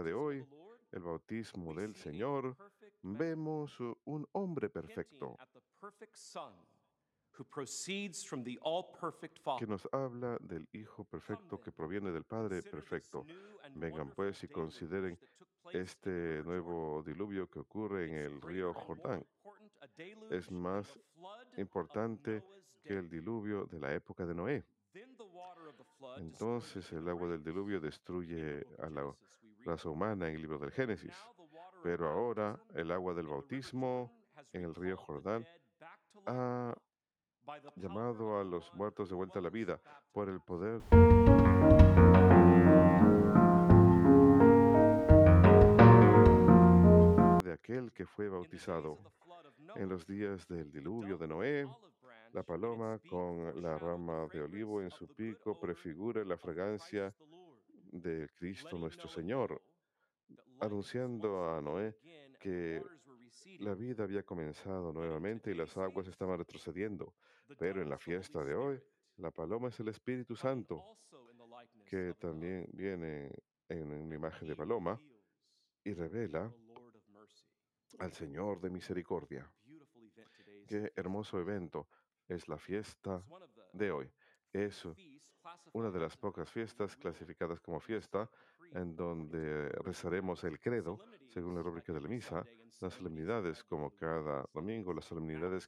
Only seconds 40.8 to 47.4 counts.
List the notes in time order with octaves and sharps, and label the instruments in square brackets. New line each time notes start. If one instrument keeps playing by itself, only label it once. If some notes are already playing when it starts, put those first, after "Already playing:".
[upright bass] F2 [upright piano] A#3
[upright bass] F#2
[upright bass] G#2 [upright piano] C#4
[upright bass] G#2
F#2
[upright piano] D#3
[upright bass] G#2
F#2
[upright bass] F2 [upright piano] A#3
[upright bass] F#2
[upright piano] F2
D#3
G#2
F3
[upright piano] F2 [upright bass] G#2
[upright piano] C#3
A#3
D#4
[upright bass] F#2 [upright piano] D#3
[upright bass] F2
[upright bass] F#2 [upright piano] G#3
[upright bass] G#2
[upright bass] A#2 [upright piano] F#3
[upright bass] G#2
[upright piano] A#3
[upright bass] F2
[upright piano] F3
G#3
F3